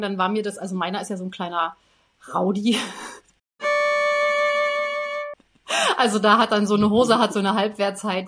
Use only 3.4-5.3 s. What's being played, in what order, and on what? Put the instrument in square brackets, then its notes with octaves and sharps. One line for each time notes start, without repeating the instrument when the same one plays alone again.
[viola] D5 C#6